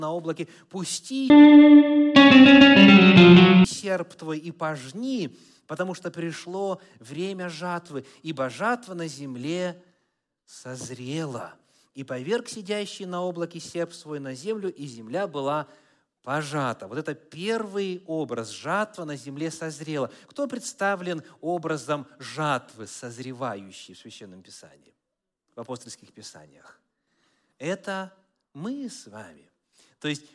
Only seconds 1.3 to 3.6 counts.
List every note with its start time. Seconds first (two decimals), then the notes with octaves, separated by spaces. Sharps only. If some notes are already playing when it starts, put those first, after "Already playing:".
Already playing: D4
2.16 C#4
2.31 C4
2.46 C#4
2.61 C#4
2.76 G3
2.88 G3
2.97 F#3
3.17 F3
3.36 F#3